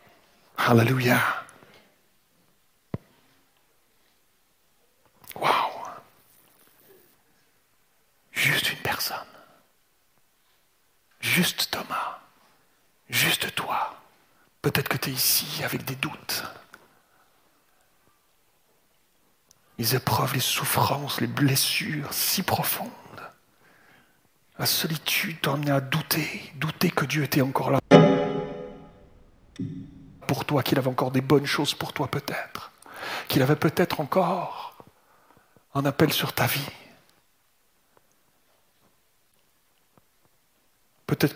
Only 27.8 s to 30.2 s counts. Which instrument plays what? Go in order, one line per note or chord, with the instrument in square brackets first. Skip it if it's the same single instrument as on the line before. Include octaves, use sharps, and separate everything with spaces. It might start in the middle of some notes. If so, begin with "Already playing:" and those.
[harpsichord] C#3 E3 G3 G#3 B3 E4